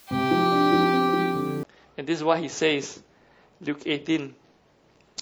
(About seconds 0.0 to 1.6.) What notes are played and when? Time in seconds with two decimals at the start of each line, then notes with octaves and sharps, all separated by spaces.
0.10 C3 G4
0.31 F3
0.52 D4
0.72 F3
0.93 C4
1.13 F3
1.34 D3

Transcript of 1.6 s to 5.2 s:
And this is what he says Luke 18.